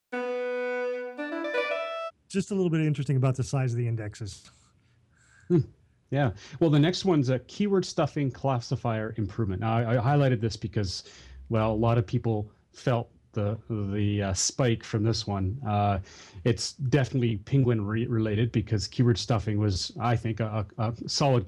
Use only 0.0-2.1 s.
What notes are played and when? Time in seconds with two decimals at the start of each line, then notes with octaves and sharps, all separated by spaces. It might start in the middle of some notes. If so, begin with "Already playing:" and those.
0.13 B3
1.18 D4
1.32 E4
1.44 D5
1.54 B4
1.58 D5
1.71 E5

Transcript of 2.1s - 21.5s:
just a little bit interesting about the size of the indexes. Yeah. Well, the next one's a keyword stuffing classifier improvement. Now, I, I highlighted this because, well, a lot of people felt the the uh, spike from this one. Uh, it's definitely penguin re- related because keyword stuffing was, I think, a, a a solid